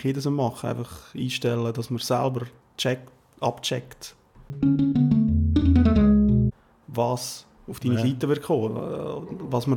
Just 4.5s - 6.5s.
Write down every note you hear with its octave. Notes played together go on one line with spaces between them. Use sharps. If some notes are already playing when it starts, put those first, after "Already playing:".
Already playing: C#3
D3 C#4
C#4
D3 B3
A3
E2
D4
E2 C#4
B3
A3
C#2 G#3
B2